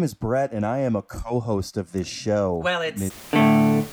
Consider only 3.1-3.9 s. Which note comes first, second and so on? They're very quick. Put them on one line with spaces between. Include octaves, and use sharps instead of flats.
D3 A3 A2